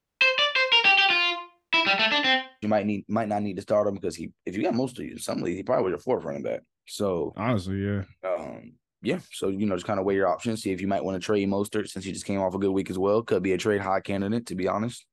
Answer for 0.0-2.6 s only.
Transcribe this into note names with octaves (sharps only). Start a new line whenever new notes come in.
C5
D5
C5
A#4
G4
G4
F4
E4
G3
A3
D4
C4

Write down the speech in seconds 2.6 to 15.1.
You might need might not need to start him because he if you got most of you in some leagues, he probably was your fourth running back. So Honestly, yeah. um yeah, so you know, just kind of weigh your options. See if you might want to trade Mostert since he just came off a good week as well. Could be a trade high candidate, to be honest.